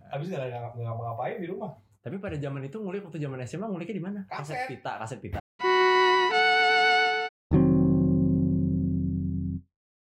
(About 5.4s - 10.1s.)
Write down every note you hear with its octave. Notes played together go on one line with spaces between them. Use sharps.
F#4 B5
A4 F#5
F1 D#3 F#3 C4